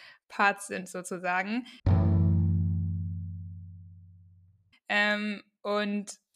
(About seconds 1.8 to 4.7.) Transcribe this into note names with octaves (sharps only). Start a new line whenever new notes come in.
F#2 A2 E3